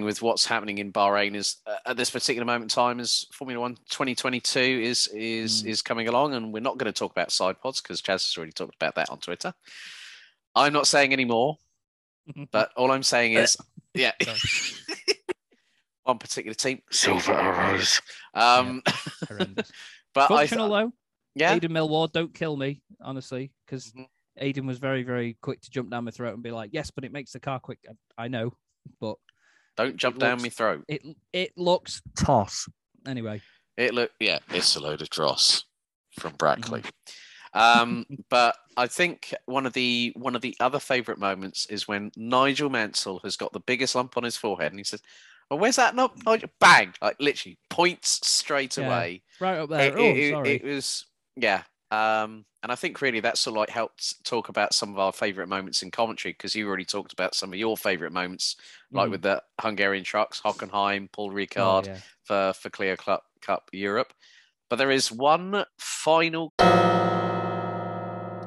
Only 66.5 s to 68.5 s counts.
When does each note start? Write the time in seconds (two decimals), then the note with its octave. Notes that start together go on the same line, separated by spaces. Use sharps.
66.59 A1 F3 F#3